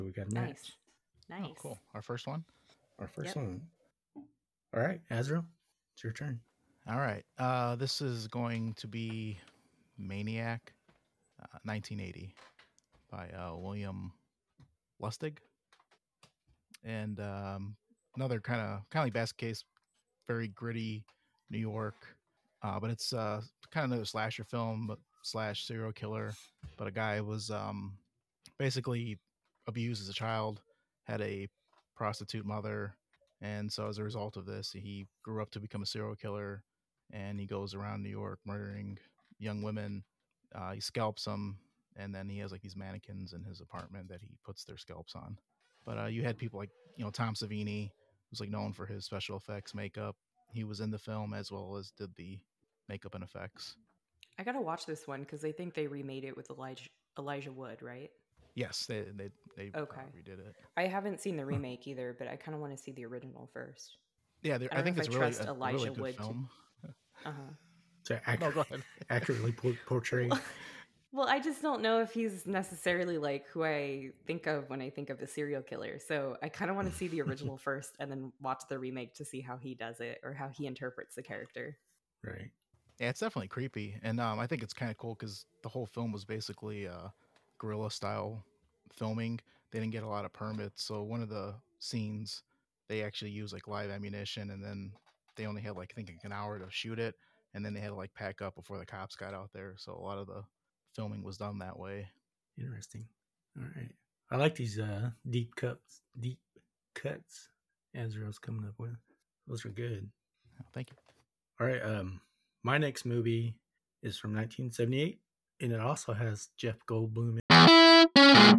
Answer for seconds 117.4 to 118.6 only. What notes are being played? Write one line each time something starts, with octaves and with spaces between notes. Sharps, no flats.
E2
E4
C#4
A#2 G#3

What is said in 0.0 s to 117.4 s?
we got a match. Nice. Nice. Oh, cool. Our first one. Our first yep. one. All right, Azrael, it's your turn. All right. Uh, this is going to be Maniac, uh, 1980, by uh, William Lustig and um, another kind of kind of like Basket Case, very gritty New York, uh, but it's uh, kind of a slasher film slash serial killer. But a guy was um, basically abused as a child, had a prostitute mother, and so as a result of this, he grew up to become a serial killer, and he goes around New York murdering young women. Uh, he scalps them, and then he has like these mannequins in his apartment that he puts their scalps on. But uh, you had people like you know Tom Savini, who's like known for his special effects makeup. He was in the film as well as did the makeup and effects. I gotta watch this one because I think they remade it with Elijah Elijah Wood, right? Yes, they they they uh, okay. Uh, redid it. I haven't seen the remake either, but I kind of want to see the original first. Yeah, I, I think it's I really a, Elijah really good Wood film. To, uh-huh. to ac- no, accurately portray Well, I just don't know if he's necessarily like who I think of when I think of a serial killer. So I kind of want to see the original first and then watch the remake to see how he does it or how he interprets the character. Right. Yeah, it's definitely creepy. And um, I think it's kind of cool because the whole film was basically uh, guerrilla style filming. They didn't get a lot of permits. So one of the scenes, they actually used like live ammunition and then they only had like, I think, like an hour to shoot it and then they had to like pack up before the cops got out there. So a lot of the filming was done that way. Interesting. All right. I like these uh deep cuts deep cuts Azrael's coming up with. Those are good. Oh, thank you. All right. Um my next movie is from 1978 and it also has Jeff Goldblum